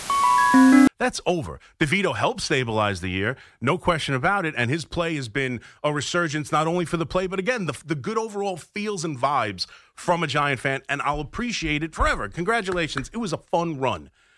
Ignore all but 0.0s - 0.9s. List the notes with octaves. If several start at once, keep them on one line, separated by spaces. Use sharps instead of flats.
C#6
B5
G#6
C4
D4